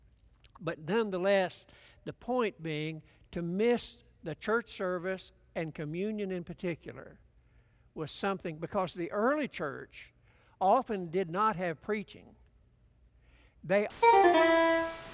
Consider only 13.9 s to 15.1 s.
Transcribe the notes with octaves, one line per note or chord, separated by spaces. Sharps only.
A#4
G4
F4
E4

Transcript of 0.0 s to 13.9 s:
But nonetheless, the point being to miss the church service and communion in particular was something because the early church often did not have preaching. they